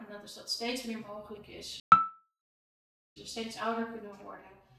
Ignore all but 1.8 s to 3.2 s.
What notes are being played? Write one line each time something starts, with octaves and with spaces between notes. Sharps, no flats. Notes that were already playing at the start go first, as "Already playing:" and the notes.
E6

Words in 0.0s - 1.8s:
En dat is dat steeds meer mogelijk is.